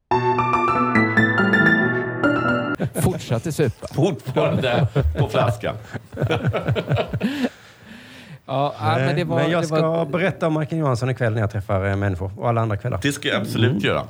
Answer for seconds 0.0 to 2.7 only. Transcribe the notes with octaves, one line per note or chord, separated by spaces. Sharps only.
B2 A5
B2
D6
F4 D6
E6
B3
A2 B6
A2 A6
G3 F6
A6
E3
A6
B2
B2
D4 F6
E6
B3 F6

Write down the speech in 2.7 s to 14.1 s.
fortsatte supa. Fortfarande på flaskan. Ja, nej, men det var... Men jag det ska var, berätta om Majken Johansson ikväll när jag träffar eh, människor. Och alla andra kvällar. Det ska jag absolut göra.